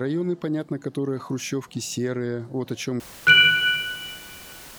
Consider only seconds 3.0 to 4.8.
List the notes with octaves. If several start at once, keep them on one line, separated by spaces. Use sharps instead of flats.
F#6 D7 F#7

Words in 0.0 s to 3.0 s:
районы, понятно, которые хрущевки серые, вот о чем